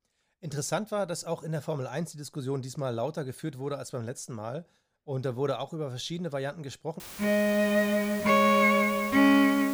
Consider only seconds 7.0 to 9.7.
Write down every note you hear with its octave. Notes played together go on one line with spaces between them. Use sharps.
G#3 D#5
G#3 C#5
G#3 C#4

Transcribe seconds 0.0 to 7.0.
Interessant war, dass auch in der Formel 1 die Diskussion diesmal lauter geführt wurde als beim letzten Mal. Und da wurde auch über verschiedene Varianten gesprochen.